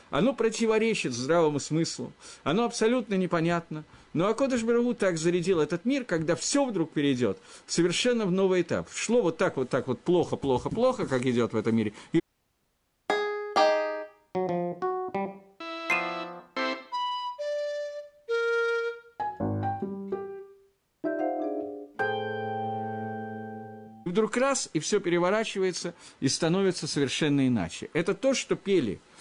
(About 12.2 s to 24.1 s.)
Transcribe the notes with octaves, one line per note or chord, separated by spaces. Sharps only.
G#4
D#4 G4 G#4
F#3
F3
F#4
G3
E4
F3 B3 D5 C7 D#7 E7
C4 E4 G4 A4 C5
B5
D5
A#4
G#5
G#1
G5
G3
G4
D#4 F4 G4 D5 E5 G6
C5 F5 F#5
D4 G#4 D5
A2 G#4 A4 C5 G5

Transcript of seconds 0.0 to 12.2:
Оно противоречит здравому смыслу, оно абсолютно непонятно. Но Акодыш Барагу так зарядил этот мир, когда все вдруг перейдет совершенно в новый этап. Шло вот так, вот так вот плохо, плохо, плохо, как идет в этом мире, и